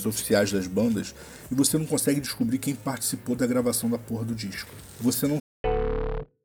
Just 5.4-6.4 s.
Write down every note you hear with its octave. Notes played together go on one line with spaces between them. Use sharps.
D1 A4 B4 F#5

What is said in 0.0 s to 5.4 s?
oficiais das bandas e você não consegue descobrir quem participou da gravação da porra do disco. Você não